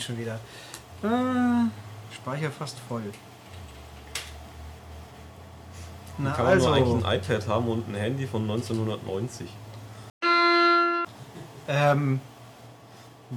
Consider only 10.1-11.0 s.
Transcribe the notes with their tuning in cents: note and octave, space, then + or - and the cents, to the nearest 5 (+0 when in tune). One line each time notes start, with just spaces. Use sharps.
F4 -30